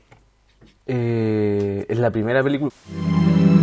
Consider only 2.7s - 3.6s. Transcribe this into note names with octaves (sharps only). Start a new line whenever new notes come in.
F#2 E3 G3 C6
E6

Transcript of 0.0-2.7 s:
Eh, es la primera película.